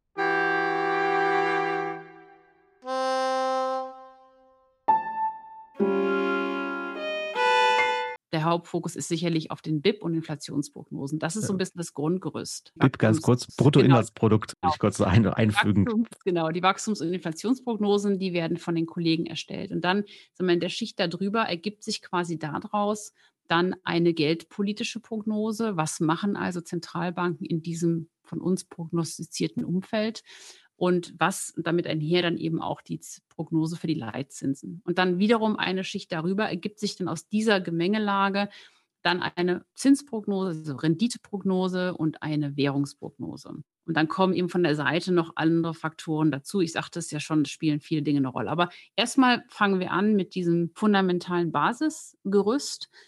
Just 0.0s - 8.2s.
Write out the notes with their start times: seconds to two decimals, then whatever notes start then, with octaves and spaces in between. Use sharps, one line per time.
0.19 E3 F#4 G4
2.85 C4
4.88 A5
5.80 G3 C#4 F4
6.98 D#5
7.36 B4 A5
7.78 C7